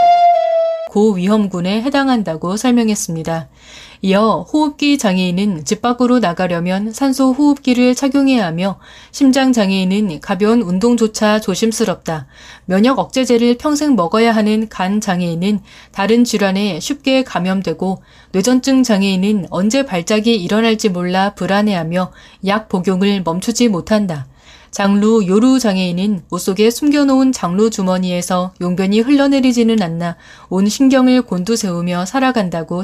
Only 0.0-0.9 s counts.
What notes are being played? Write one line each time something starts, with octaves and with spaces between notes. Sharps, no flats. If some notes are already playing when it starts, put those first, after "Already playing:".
Already playing: F5
E5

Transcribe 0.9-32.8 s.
고위험군에 해당한다고 설명했습니다. 이어 호흡기 장애인은 집 밖으로 나가려면 산소 호흡기를 착용해야 하며 심장 장애인은 가벼운 운동조차 조심스럽다. 면역 억제제를 평생 먹어야 하는 간 장애인은 다른 질환에 쉽게 감염되고 뇌전증 장애인은 언제 발작이 일어날지 몰라 불안해하며 약 복용을 멈추지 못한다. 장루 요루 장애인은 옷 속에 숨겨놓은 장루 주머니에서 용변이 흘러내리지는 않나 온 신경을 곤두세우며 살아간다고